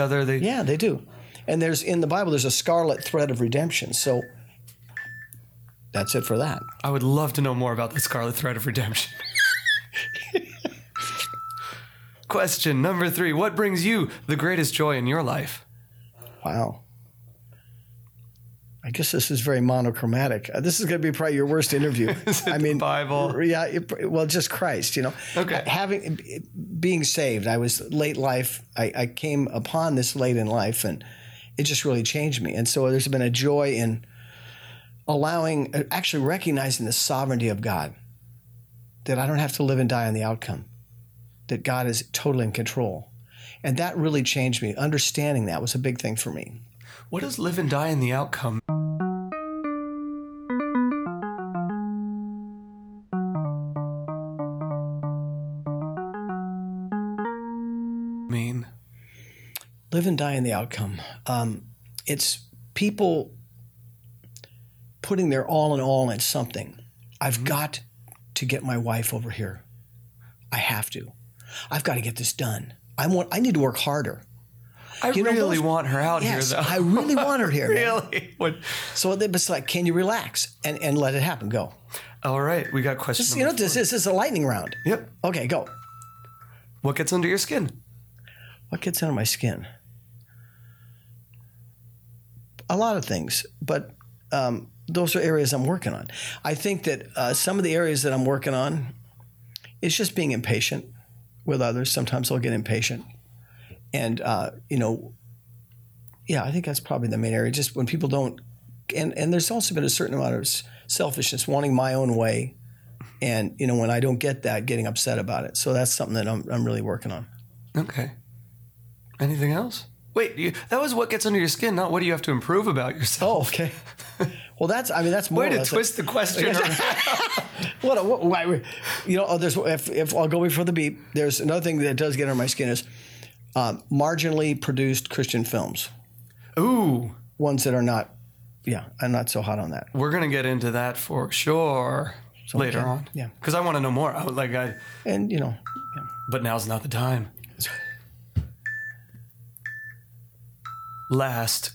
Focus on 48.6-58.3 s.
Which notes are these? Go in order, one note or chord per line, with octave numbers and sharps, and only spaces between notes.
D#3
F#3
D#4
D4
B3
D4
B3
D4
F3
G#3
F#3
F3
G#3
F#3
D#3
D3
D3
D#3
D3
D#3
D3
D3
D3
D#3
F#3
G#3
F#3
G#3
G#3
A#3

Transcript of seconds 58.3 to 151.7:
mean? live and die in the outcome. Um, it's people putting their all in all in something. I've got to get my wife over here. I have to. I've got to get this done. I want. I need to work harder. I You know, really those- want her out Yes, here, though. I really want her here. really? What? So it's like, can you relax and, and let it happen? Go. All right, we got questions. You know, this, this is a lightning round. Yep. Okay, go. What gets under your skin? What gets under my skin? A lot of things, but um, those are areas I'm working on. I think that uh, some of the areas that I'm working on is just being impatient with others. Sometimes I'll get impatient, and uh, you know, yeah, I think that's probably the main area. Just when people don't, and and there's also been a certain amount of selfishness, wanting my own way, and you know, when I don't get that, getting upset about it. So that's something that I'm I'm really working on. Okay. Anything else? Wait, you, that was what gets under your skin, not what do you have to improve about yourself. Oh, okay. Well, that's. I mean, that's more. Way to twist the question. What? A, what why, you know, oh, there's. If, if I'll go before the beep, there's another thing that does get under my skin is um, marginally produced Christian films, Ooh, ones that are not. Yeah, I'm not so hot on that. we're gonna get into that for sure later on. Yeah. because I want to know more. I like, I, And you know, but now's not the time. Last